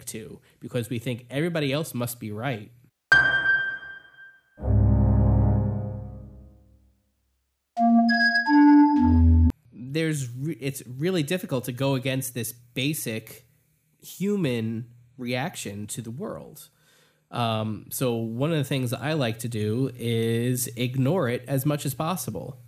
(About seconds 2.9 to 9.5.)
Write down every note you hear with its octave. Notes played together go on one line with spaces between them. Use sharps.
G6
C2 G#2
A#3
G#6
D4
E2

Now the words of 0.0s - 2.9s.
too because we think everybody else must be right.